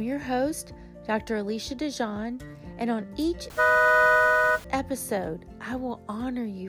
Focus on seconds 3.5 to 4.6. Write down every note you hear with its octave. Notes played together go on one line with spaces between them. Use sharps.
B4 D#5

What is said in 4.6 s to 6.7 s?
episode, I will honor you